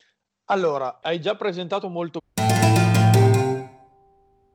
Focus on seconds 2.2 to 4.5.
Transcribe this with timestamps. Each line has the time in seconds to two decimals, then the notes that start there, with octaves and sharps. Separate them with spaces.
2.38 A2 E4
2.49 F4
2.56 A2
2.62 E4
2.76 F3 F4
2.94 A2 F4
3.14 C3 G4
3.34 F4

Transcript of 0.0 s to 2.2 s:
Allora, hai già presentato molto